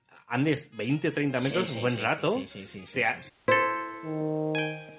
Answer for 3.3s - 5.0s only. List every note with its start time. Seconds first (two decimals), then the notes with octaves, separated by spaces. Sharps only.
3.48 E4 A4 C5
4.05 D#3
4.55 G5 G#5